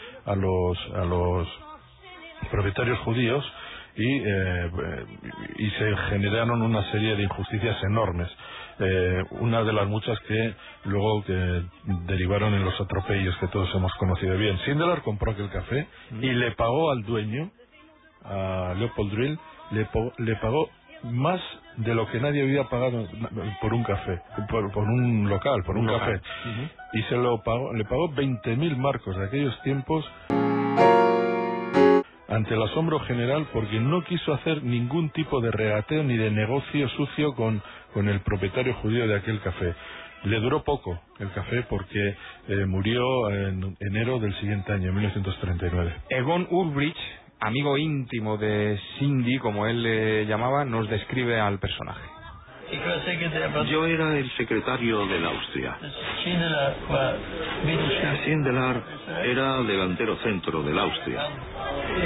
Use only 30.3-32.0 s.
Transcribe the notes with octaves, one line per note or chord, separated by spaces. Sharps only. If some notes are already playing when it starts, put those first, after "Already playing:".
Already playing: A#2 F3 G#3 C#4 F4
F#3 A#3 F4 A#4 C#5
F#3 C#4 G#4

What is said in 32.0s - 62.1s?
ante el asombro general porque no quiso hacer ningún tipo de regateo ni de negocio sucio con, con el propietario judío de aquel café. Le duró poco el café porque eh, murió en enero del siguiente año, 1939. Egon Ulbricht, amigo íntimo de Cindy, como él le llamaba, nos describe al personaje. Yo era el secretario de la Austria. Sindelar era delantero centro del Austria.